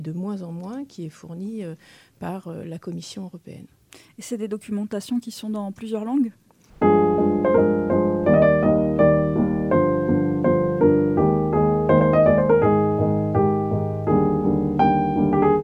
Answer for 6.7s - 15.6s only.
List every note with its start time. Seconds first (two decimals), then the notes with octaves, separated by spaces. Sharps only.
6.81 G2 F3 G#3 G#4
7.18 G2 F3 G#3
7.45 C5
7.54 G2 F3 G#3 A#4
7.90 G2 F3 G#3 C5
8.26 D#2 D#3 G3 D5
8.34 D#5
8.42 D5
8.63 D#2 D#3 G3 D#5
8.99 D#2 D#3 G3 D5
9.35 D#2 D#3 G3
9.71 G2 D3 F3 C5
10.08 G2 D3 F3
10.44 G2 D3 F3 C5
10.80 G2 D3 F3 A#4
11.17 D#2 D#3 G#3 G4
11.53 D#2 D#3 G#3 G#4
11.89 D#2 D#3 G#3 C5
12.01 C5
12.13 D#5
12.26 D#2 D#3 G#3 D5
12.38 C5
12.49 A#4
12.62 G#2 D#3 G#3 G#4
12.98 G#2 D#3 G#3
13.34 G#2 D#3 G#3 G4
13.71 G#2 D#3 G#3
14.07 D#2 D3 G3 G#4
14.44 D#2 D3 G3
14.79 D#2 D3 G3 G5
15.15 D#2 D3 G3
15.33 G4
15.42 G#4